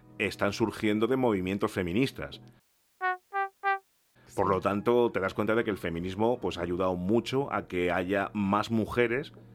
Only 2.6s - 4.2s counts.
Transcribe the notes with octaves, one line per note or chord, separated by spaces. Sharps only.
F#4
G4
G4